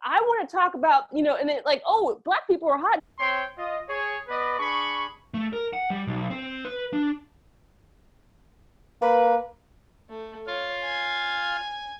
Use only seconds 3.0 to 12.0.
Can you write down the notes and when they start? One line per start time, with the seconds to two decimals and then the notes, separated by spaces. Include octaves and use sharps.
3.19 C4 C#5 G5 C6
3.58 F4 D#5
3.89 G#4 C#5
4.28 B3 B4 D5 D#5 B5
4.59 D4 G#4 B5 C#6
5.34 A3
5.53 A#4
5.73 F#5
5.90 G3
6.07 B1
6.30 C4
6.65 B4
6.93 D4
9.02 A#3 B4
10.09 A3
10.47 F4 C#5 F5
10.84 G#5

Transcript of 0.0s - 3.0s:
I want to talk about, you know, and then like, oh, black people are hot